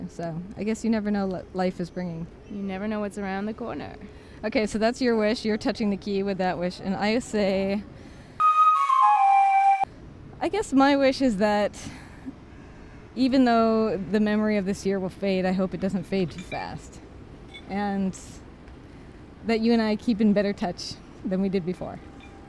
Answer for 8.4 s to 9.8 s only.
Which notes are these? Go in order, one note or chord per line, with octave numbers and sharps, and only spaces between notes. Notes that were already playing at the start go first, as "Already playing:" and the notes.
Already playing: D#6
C#6
C6
G#5
G5